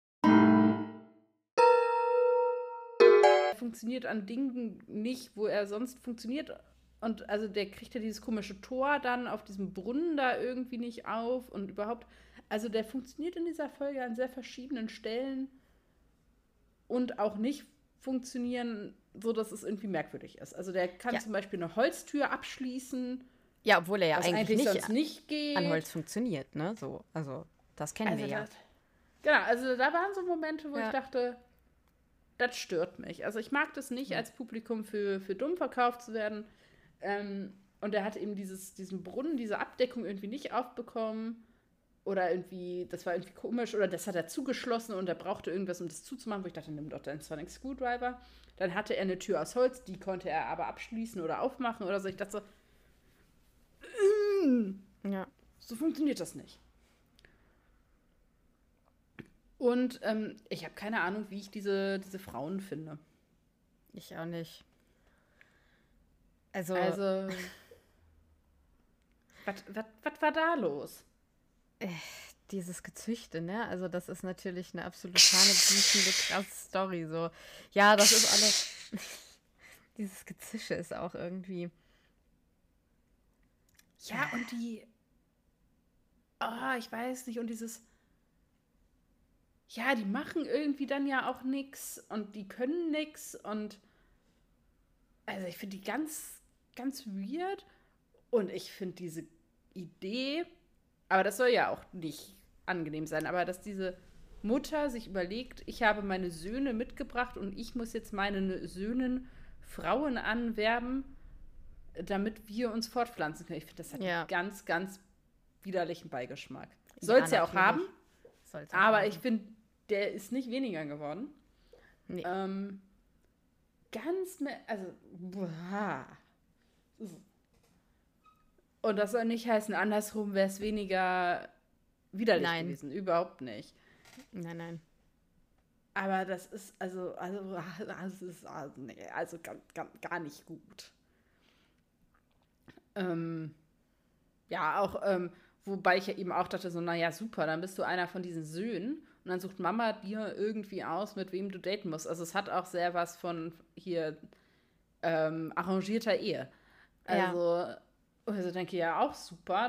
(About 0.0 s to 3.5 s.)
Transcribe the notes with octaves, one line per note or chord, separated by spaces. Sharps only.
C2 A2 D#4 B5
A#4 B4 A#5
F#4 G#4 A#4
D5 F#5 G#5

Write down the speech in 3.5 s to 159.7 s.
funktioniert an Dingen nicht, wo er sonst funktioniert und also der kriegt ja dieses komische Tor dann auf diesem Brunnen da irgendwie nicht auf und überhaupt. Also der funktioniert in dieser Folge an sehr verschiedenen Stellen und auch nicht funktionieren, so dass es irgendwie merkwürdig ist. Also der kann ja. zum Beispiel eine Holztür abschließen. Ja, obwohl er ja eigentlich, eigentlich nicht, nicht geht. an Holz funktioniert, ne? So, also das kennen also wir ja. genau, also da waren so Momente, wo ja. ich dachte, das stört mich. Also ich mag das nicht, als Publikum für, für dumm verkauft zu werden. Ähm, und er hat eben dieses, diesen Brunnen, diese Abdeckung irgendwie nicht aufbekommen. Oder irgendwie, das war irgendwie komisch, oder das hat er zugeschlossen und er brauchte irgendwas, um das zuzumachen, wo ich dachte, nimm doch deinen Sonic Screwdriver. Dann hatte er eine Tür aus Holz, die konnte er aber abschließen oder aufmachen oder so. Ich dachte so, mm, ja. so funktioniert das nicht. Und ähm, ich habe keine Ahnung, wie ich diese, diese Frauen finde. Ich auch nicht. Also. Also. was war da los? Äh, dieses Gezüchte, ne? Also, das ist natürlich eine absolut hanebüchende, krasse Story. So, ja, das ist alles. dieses Gezische ist auch irgendwie. Ja, und die. Oh, ich weiß nicht. Und dieses. Ja, die machen irgendwie dann ja auch nichts und die können nichts und. Also, ich finde die ganz ganz weird. Und ich finde diese Idee, aber das soll ja auch nicht angenehm sein, aber dass diese Mutter sich überlegt, ich habe meine Söhne mitgebracht und ich muss jetzt meinen Söhnen Frauen anwerben, damit wir uns fortpflanzen können. Ich finde, das hat ja. einen ganz, ganz widerlichen Beigeschmack. Soll es ja, ja auch haben, Soll's aber haben. ich finde, der ist nicht weniger geworden. Nee. Ähm, ganz, also, boah. Und das soll nicht heißen, andersrum wäre es weniger widerlich nein. gewesen. Überhaupt nicht. Nein, nein. Aber das ist also, also, also, ist, also, also gar, gar, gar nicht gut. Ähm, ja, auch, ähm, wobei ich ja eben auch dachte, so, naja, super, dann bist du einer von diesen Söhnen und dann sucht Mama dir irgendwie aus, mit wem du daten musst. Also es hat auch sehr was von hier ähm, arrangierter Ehe. Also, ja. also denke ich ja auch super,